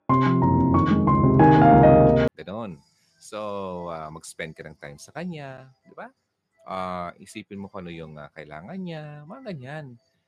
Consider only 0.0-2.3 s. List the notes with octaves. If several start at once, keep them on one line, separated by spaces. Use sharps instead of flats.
C3 C6
F3
F#1 A#5
F2
D#3 C#6
G#3
C#2 C6
C3
D#3 G#5
A#3
F5
C#2
D#5
C3
A#3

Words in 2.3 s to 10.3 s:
Ganon. So, uh, mag-spend ka ng time sa kanya. Di ba? Uh, isipin mo kung ano yung uh, kailangan niya. Mga ganyan.